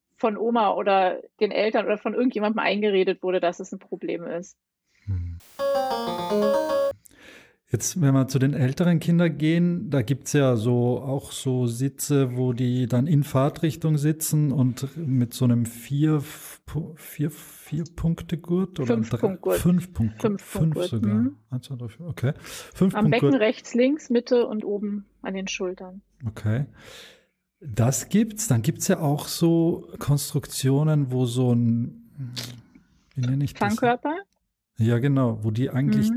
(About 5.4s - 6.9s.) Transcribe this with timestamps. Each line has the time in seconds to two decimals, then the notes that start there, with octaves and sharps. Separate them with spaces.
5.59 C#4
5.75 C4
5.91 A#3
6.07 F3
6.18 F3
6.30 G#3
6.42 C#4
6.54 D#4
6.69 C#4